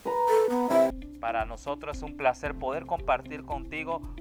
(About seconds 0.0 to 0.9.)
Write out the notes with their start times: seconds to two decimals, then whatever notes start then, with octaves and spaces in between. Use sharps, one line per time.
0.05 B4 A#5
0.29 A4
0.50 B3
0.70 C3 E4 E5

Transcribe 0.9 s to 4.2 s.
Para nosotros es un placer poder compartir contigo